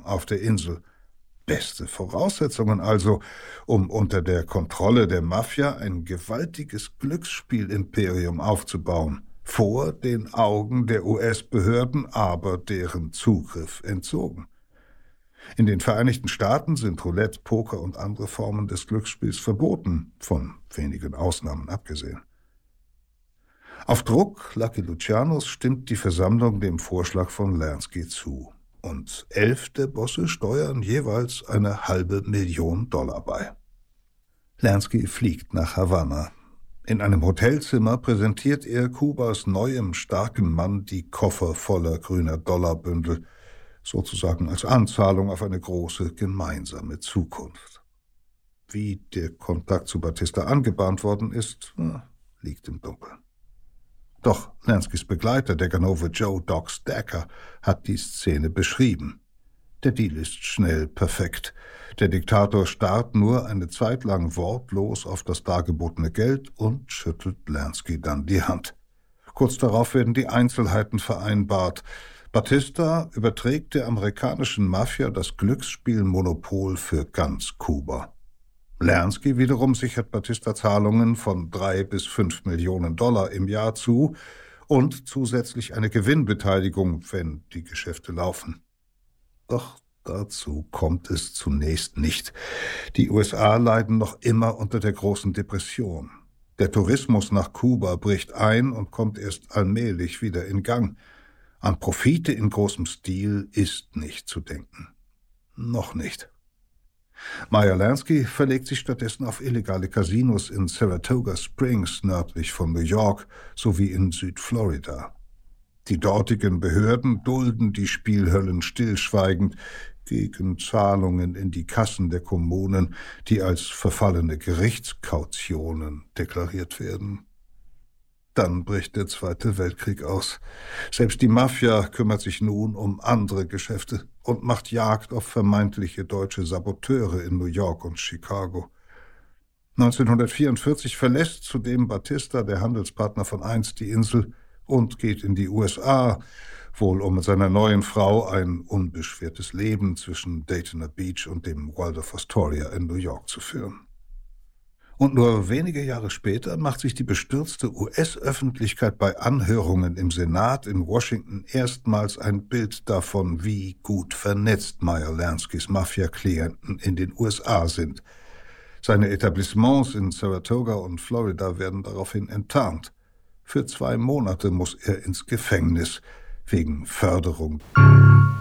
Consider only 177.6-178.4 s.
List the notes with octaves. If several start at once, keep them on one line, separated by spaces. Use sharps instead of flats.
G#2 C#3 C#6 F6